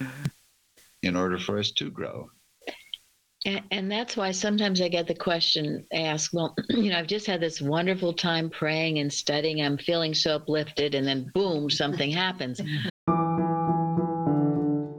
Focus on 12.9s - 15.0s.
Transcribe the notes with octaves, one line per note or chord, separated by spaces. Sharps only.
E3 D6
E3
E3
E3
D3
D3